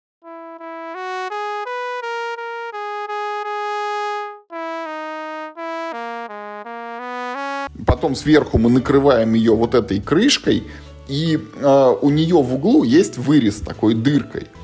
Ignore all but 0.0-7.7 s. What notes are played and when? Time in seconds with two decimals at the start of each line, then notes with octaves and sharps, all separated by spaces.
0.24 E4
0.59 E4
0.95 F#4
1.30 G#4
1.66 B4
2.02 A#4
2.37 A#4
2.73 G#4
3.08 G#4
3.45 G#4
4.52 E4
4.86 D#4
5.57 E4
5.93 A#3
6.29 G#3
6.65 A#3
7.00 B3
7.35 C#4